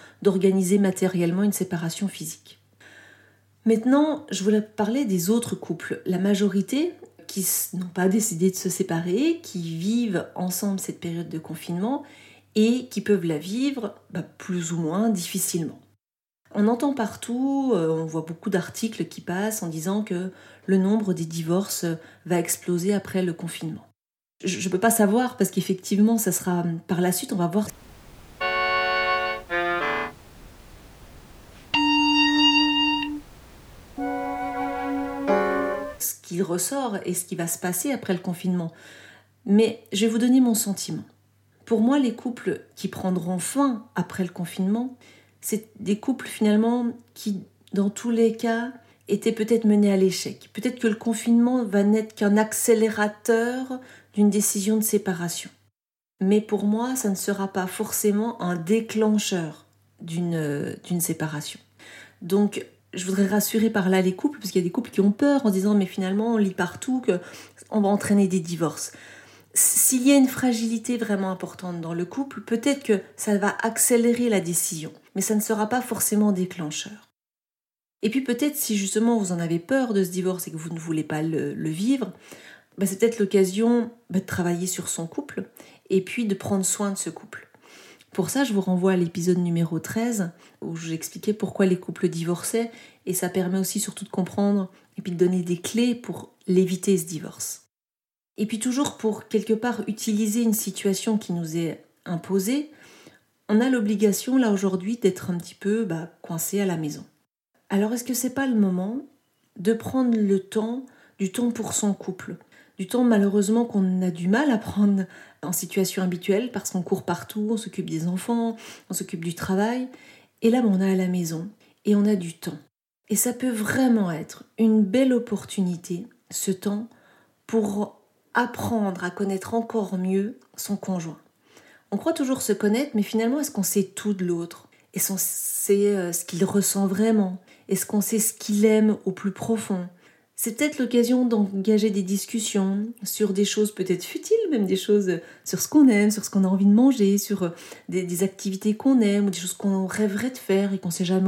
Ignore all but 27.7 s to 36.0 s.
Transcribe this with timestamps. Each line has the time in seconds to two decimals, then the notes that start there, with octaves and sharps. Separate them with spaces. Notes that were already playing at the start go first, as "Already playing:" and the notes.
28.41 A3 F#4 C#5 F#5
29.50 F3
29.80 E2 A2 D3
31.75 D4 A#5
33.98 C#4 B4 F#5
35.28 G3 F#4 G#4 C5 D5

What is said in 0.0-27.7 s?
d'organiser matériellement une séparation physique. Maintenant, je voulais parler des autres couples. La majorité qui n'ont pas décidé de se séparer, qui vivent ensemble cette période de confinement et qui peuvent la vivre bah, plus ou moins difficilement. On entend partout, euh, on voit beaucoup d'articles qui passent en disant que le nombre des divorces va exploser après le confinement. Je ne peux pas savoir parce qu'effectivement, ça sera par la suite, on va voir